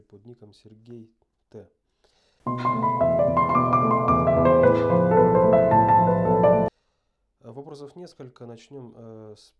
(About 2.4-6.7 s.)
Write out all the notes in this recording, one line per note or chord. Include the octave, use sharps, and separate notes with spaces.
B2 C6
C6
A3
B5
E2 E5
D5
E2
C6
C6
B2 D6
D6
A3
C6
E2 D6
E5
E2
C5
A2 B4
F3 C5
A4
B1 B4
C5
A3
E5
A2 A5
A5
F3
B4
B1 A4
D5
A3